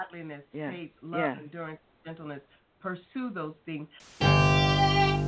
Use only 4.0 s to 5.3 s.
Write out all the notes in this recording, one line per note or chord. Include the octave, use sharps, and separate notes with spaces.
G1 G4